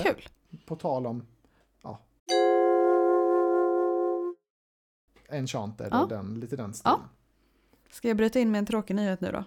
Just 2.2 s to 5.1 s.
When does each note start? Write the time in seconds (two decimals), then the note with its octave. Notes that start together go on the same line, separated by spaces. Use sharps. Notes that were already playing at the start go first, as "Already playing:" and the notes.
2.29 F4 G#4 C5 F#5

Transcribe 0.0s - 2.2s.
Kul. På tal om ja,